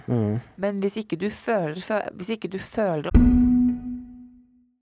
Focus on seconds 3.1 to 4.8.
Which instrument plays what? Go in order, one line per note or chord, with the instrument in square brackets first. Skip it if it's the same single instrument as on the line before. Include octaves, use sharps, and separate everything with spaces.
[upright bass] B3